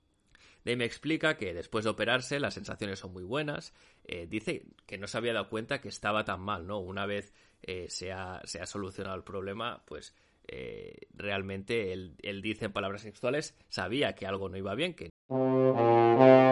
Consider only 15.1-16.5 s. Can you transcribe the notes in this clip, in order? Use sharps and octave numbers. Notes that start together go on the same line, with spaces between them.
C3
A#2
C3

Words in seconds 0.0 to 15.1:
Dame explica que después de operarse las sensaciones son muy buenas. Eh, dice que no se había dado cuenta que estaba tan mal, ¿no? Una vez eh, se, ha, se, ha, solucionado el problema, pues eh, realmente él, él, dice en palabras sexuales, sabía que algo no iba bien, que